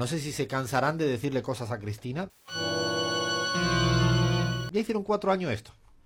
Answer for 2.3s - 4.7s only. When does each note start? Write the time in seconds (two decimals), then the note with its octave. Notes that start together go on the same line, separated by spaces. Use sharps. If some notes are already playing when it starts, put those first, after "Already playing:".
2.50 G2 A#2 E3 C#5 F#6
3.55 B1 B2 E3 F3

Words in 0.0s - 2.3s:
No sé si se cansarán de decirle cosas a Cristina.